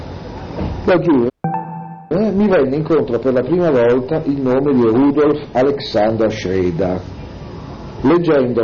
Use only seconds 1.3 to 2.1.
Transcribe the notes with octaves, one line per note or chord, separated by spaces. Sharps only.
E3 G5
A5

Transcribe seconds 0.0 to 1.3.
laggiù